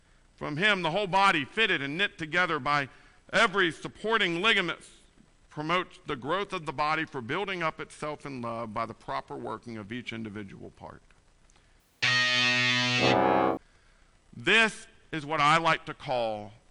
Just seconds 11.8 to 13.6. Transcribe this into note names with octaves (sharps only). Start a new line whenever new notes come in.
B2 D#5
C2 F#2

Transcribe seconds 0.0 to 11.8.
From Him, the whole body, fitted and knit together by every supporting ligament promotes the growth of the body for building up itself in love by the proper working of each individual part.